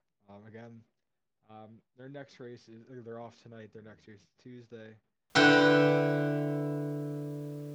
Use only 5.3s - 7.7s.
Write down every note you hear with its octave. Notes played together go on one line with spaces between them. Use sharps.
D3 E4 B4 G5